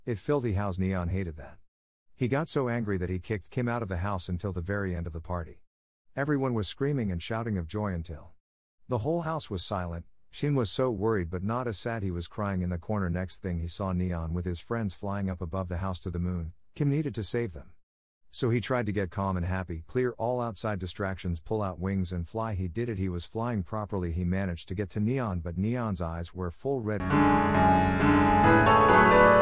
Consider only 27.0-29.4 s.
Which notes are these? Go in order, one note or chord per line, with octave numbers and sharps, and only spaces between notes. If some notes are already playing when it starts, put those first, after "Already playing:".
Already playing: F#2 C#5
D3 G#3
F#2
D3 G#3
A2 G#4 B4
A4 C#5
F#3 A3 G#4 B4
B4 D5